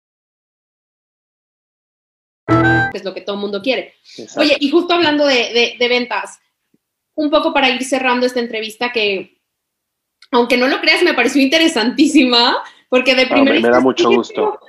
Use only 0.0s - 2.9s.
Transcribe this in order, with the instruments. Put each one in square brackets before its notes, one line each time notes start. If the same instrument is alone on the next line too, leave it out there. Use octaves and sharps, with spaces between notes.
[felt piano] E1 E3 B6 [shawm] E5
[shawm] G5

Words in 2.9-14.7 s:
Que es lo que todo el mundo quiere. Oye, y justo hablando de, ventas, un poco para ir cerrando esta entrevista que aunque no lo creas, me pareció interesantísima, porque de primera me da mucho gusto.